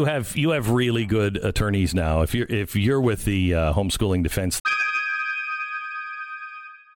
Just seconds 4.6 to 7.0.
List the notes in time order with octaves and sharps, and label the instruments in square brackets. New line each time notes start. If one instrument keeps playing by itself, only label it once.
[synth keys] D#6 G6 G#6 D7 D#7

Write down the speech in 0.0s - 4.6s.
have you have really good attorneys now. If you're if you're with the uh, homeschooling defense